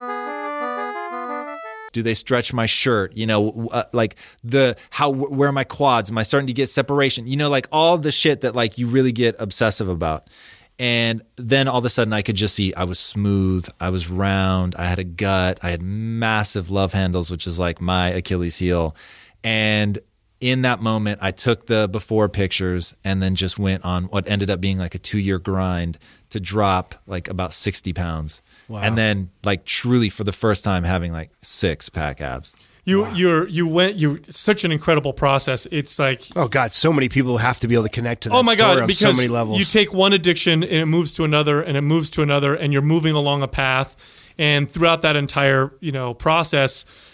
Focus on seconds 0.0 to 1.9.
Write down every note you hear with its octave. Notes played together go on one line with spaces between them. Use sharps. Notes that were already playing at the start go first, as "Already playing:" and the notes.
Already playing: B3
G#4
D4
D5
B3
G#4
F4
B3
D4
E5
A4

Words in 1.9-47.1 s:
Do they stretch my shirt? You know, uh, like the how where are my quads? Am I starting to get separation? You know, like all the shit that like you really get obsessive about. And then all of a sudden, I could just see I was smooth, I was round, I had a gut, I had massive love handles, which is like my Achilles heel. And in that moment, I took the before pictures and then just went on what ended up being like a two year grind to drop like about 60 pounds. Wow. And then like truly for the first time having like six pack abs. You wow. you're you went you such an incredible process. It's like oh god, so many people have to be able to connect to that. Oh my god, because so many levels. You take one addiction and it moves to another and it moves to another, and you're moving along a path. And throughout that entire you know process,